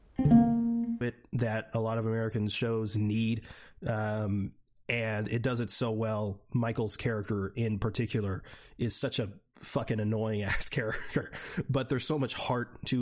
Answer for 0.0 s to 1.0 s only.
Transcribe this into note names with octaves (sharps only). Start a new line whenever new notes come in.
C4
D3
A#3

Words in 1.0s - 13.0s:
it that a lot of American shows need. Um, and it does it so well. Michael's character in particular is such a fucking annoying ass character, but there's so much heart to